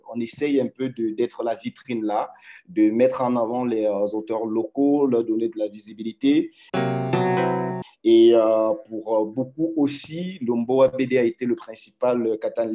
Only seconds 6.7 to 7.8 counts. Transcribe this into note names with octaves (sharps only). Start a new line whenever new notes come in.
C3 F#3 A#3
B2 F#3 A5
C4 E4 B4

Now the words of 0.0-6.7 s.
on essaye un peu d'être la vitrine là, de mettre en avant les auteurs locaux, leur donner de la visibilité